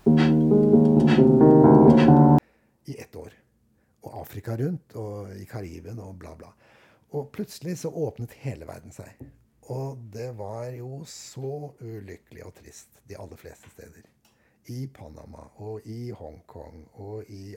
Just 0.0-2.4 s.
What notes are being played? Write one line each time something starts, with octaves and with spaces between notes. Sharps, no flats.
D#2
D#3
G#3
D#2
D2
C3
D#3
D2
D#2
D3